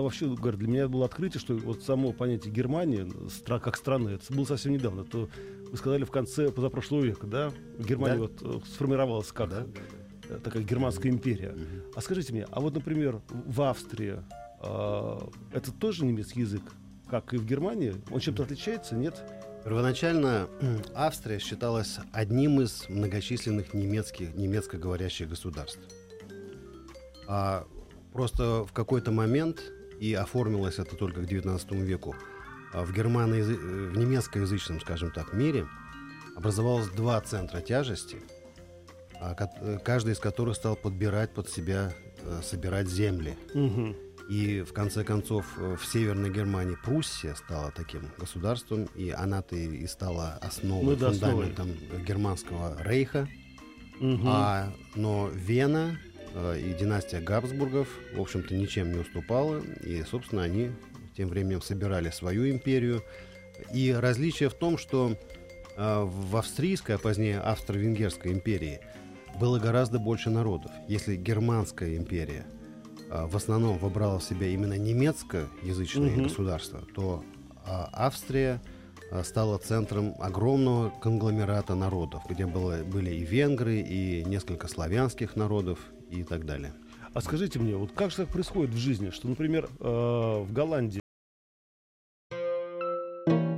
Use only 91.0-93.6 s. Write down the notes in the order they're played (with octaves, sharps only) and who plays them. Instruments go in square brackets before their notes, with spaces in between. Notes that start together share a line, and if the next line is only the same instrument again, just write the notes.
[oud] F3
[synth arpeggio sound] E6
[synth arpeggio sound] E3 A#3 [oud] G3 C#4